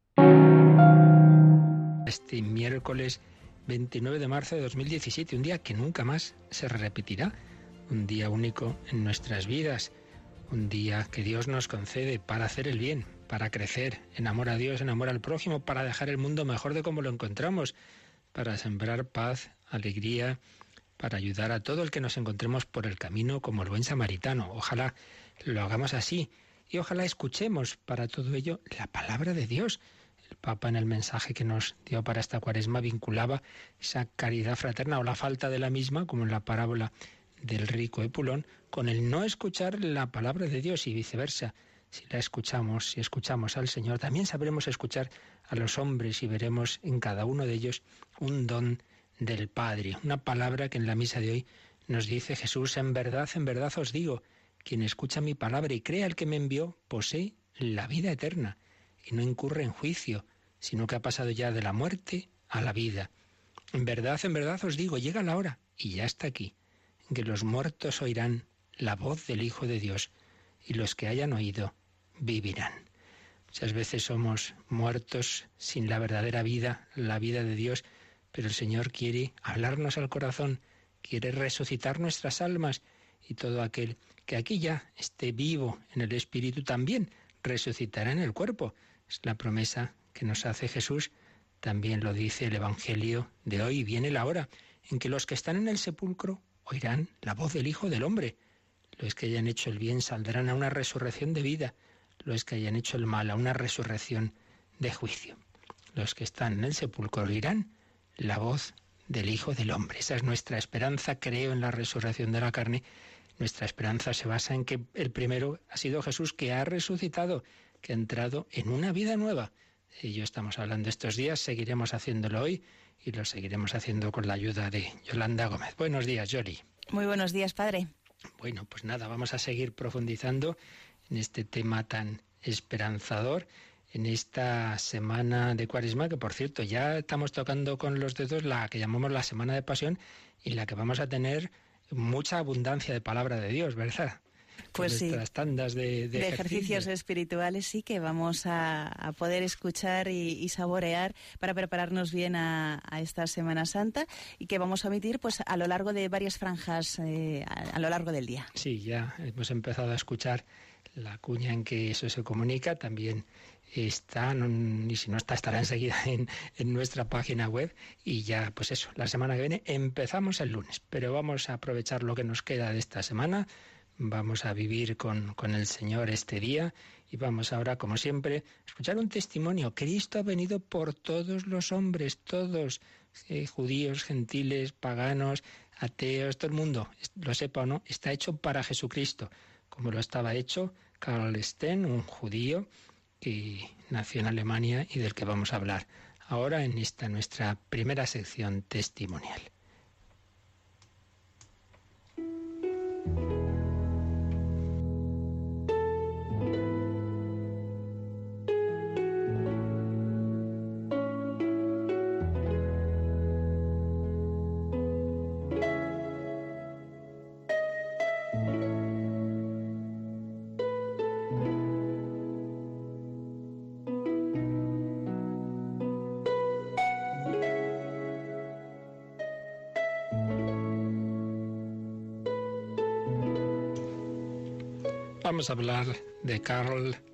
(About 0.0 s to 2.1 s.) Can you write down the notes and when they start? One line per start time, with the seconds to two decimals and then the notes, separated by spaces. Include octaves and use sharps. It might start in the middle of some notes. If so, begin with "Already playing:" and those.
0.18 D#3 F#3 C#4 F#4
0.79 F5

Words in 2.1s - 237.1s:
este miércoles 29 de marzo de 2017, un día que nunca más se repetirá, un día único en nuestras vidas, un día que Dios nos concede para hacer el bien, para crecer en amor a Dios, en amor al prójimo, para dejar el mundo mejor de como lo encontramos, para sembrar paz, alegría, para ayudar a todo el que nos encontremos por el camino como el buen samaritano. Ojalá lo hagamos así y ojalá escuchemos para todo ello la palabra de Dios. El Papa en el mensaje que nos dio para esta cuaresma vinculaba esa caridad fraterna o la falta de la misma, como en la parábola del rico Epulón, con el no escuchar la palabra de Dios y viceversa. Si la escuchamos, si escuchamos al Señor, también sabremos escuchar a los hombres y veremos en cada uno de ellos un don del Padre. Una palabra que en la misa de hoy nos dice Jesús, en verdad, en verdad os digo, quien escucha mi palabra y crea al que me envió, posee la vida eterna y no incurre en juicio, sino que ha pasado ya de la muerte a la vida. En verdad, en verdad os digo, llega la hora, y ya está aquí, que los muertos oirán la voz del Hijo de Dios, y los que hayan oído vivirán. Muchas veces somos muertos sin la verdadera vida, la vida de Dios, pero el Señor quiere hablarnos al corazón, quiere resucitar nuestras almas y todo aquel que aquí ya esté vivo en el Espíritu también resucitará en el cuerpo. Es la promesa que nos hace Jesús. También lo dice el Evangelio de hoy. Viene la hora en que los que están en el sepulcro oirán la voz del Hijo del Hombre. Los que hayan hecho el bien saldrán a una resurrección de vida. Los que hayan hecho el mal a una resurrección de juicio. Los que están en el sepulcro oirán la voz del Hijo del Hombre. Esa es nuestra esperanza, creo en la resurrección de la carne. Nuestra esperanza se basa en que el primero ha sido Jesús que ha resucitado, que ha entrado en una vida nueva. Y yo estamos hablando estos días, seguiremos haciéndolo hoy y lo seguiremos haciendo con la ayuda de Yolanda Gómez. Buenos días, Yoli. Muy buenos días, padre. Bueno, pues nada, vamos a seguir profundizando en este tema tan esperanzador en esta semana de Cuaresma, que por cierto ya estamos tocando con los dedos la que llamamos la Semana de Pasión y la que vamos a tener mucha abundancia de palabra de Dios, ¿verdad? Pues sí. tandas de, de, ejercicios. espirituales sí que vamos a, poder escuchar y, saborear para prepararnos bien a, esta Semana Santa y que vamos a emitir pues a lo largo de varias franjas eh, a lo largo del día. Sí, ya hemos empezado a escuchar la cuña en que eso se comunica, también está, y si no está, estará enseguida en, en, nuestra página web. Y ya, pues eso, la semana que viene empezamos el lunes, pero vamos a aprovechar lo que nos queda de esta semana. Vamos a vivir con, con el Señor este día y vamos ahora, como siempre, a escuchar un testimonio. Cristo ha venido por todos los hombres, todos, eh, judíos, gentiles, paganos, ateos, todo el mundo, lo sepa o no, está hecho para Jesucristo, como lo estaba hecho Karl Sten, un judío que nació en Alemania y del que vamos a hablar ahora en esta nuestra primera sección testimonial. Vamos a hablar de Karl